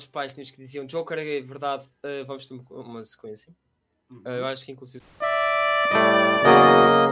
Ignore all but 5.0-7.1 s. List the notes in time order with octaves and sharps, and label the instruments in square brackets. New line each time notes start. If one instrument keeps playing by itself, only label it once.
[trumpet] D5 [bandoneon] E5
[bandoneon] A2 G3 [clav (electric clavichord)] A3 D#5
[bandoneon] E2 F#4 D#6 [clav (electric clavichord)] C#3 F#3 [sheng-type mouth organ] A#3 D#5